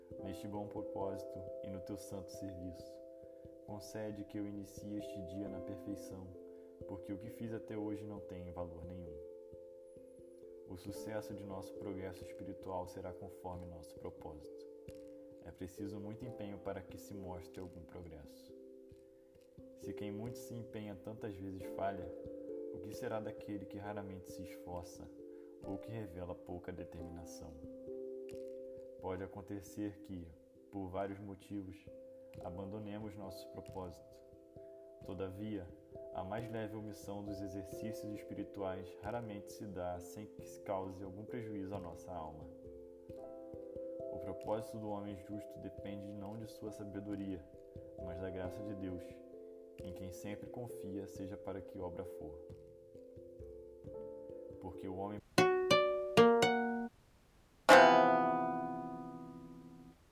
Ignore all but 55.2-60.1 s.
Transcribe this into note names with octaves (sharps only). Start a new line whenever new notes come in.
F#4
D5
A#3
F#5
C3 E3 F3 B3